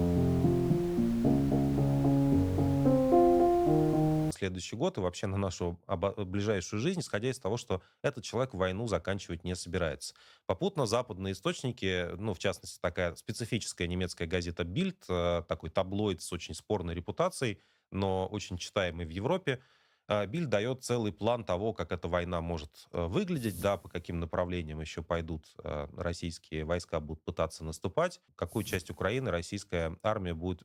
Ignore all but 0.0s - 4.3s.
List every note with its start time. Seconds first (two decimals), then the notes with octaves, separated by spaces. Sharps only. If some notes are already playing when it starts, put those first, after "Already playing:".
Already playing: F2
0.16 C3
0.44 F3
0.70 F3
0.97 A#2
1.24 C#2
1.51 C#2
1.78 C#3
2.04 C#3
2.32 F#1
2.58 C#3
2.85 C4
3.12 F4
3.40 F4
3.66 D#3
3.93 D#3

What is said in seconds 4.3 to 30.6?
следующий год и вообще на нашу ближайшую жизнь, исходя из того, что этот человек войну заканчивать не собирается. Попутно западные источники, ну, в частности, такая специфическая немецкая газета Bild, э, такой таблоид с очень спорной репутацией, но очень читаемый в Европе, Биль дает целый план того, как эта война может э, выглядеть, да, по каким направлениям еще пойдут э, российские войска, будут пытаться наступать, какую часть Украины российская армия будет,